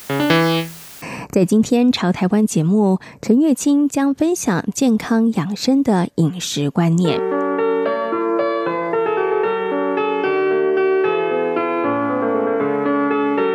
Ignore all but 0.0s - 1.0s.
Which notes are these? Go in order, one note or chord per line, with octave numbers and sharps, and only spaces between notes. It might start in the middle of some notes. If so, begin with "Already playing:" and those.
C#3
D4
E3